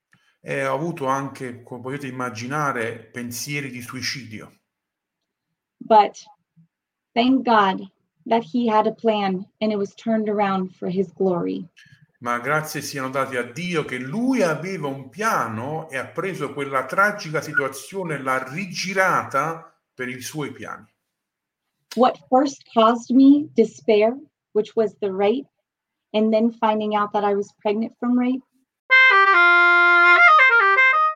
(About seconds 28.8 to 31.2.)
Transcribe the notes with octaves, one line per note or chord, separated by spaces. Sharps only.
C5
G4
G4
F4
F5
D#5
C5
A#4
G4
C5
D#5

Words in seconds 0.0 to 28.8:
E ho avuto anche, come potete immaginare, pensieri di suicidio. But thank God that he had a plan and it was turned around for his glory ma grazie siano date a Dio che lui aveva un piano e ha preso quella tragica situazione, l'ha rigirata per i suoi piani. What first caused me despair, which was the rape, and then finding out that I was pregnant from rape,